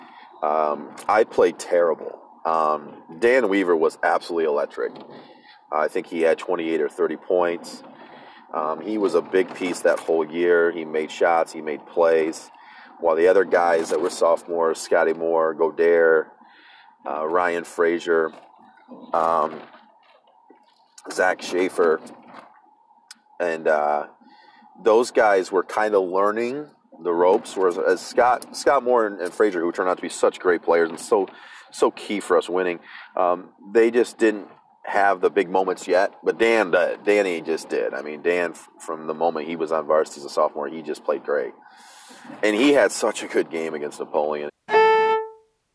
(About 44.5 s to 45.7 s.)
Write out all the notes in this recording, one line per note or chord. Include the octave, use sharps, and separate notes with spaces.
A4